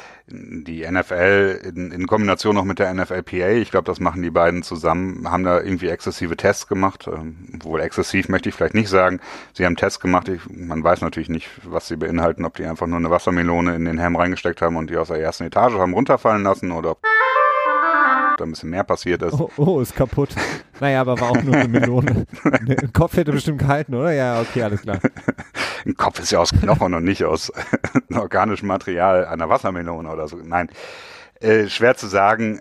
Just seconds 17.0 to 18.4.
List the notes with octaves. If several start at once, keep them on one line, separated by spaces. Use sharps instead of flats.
A4
C5
D5
C5
D4
E4
D4
C4
D4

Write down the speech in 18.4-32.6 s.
da ein bisschen mehr passiert ist. Oh, oh ist kaputt. naja, aber war auch nur eine Melone. Ein Kopf hätte bestimmt gehalten, oder? Ja, okay, alles klar. Ein Kopf ist ja aus Knochen und nicht aus organischem Material einer Wassermelone oder so. Nein. Äh, schwer zu sagen.